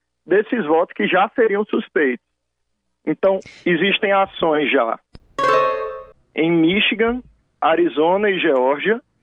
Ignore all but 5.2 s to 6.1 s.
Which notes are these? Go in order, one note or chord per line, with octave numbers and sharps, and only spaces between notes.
A4 C5 C#5 D#5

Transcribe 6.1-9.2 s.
em Michigan, Arizona e Geórgia,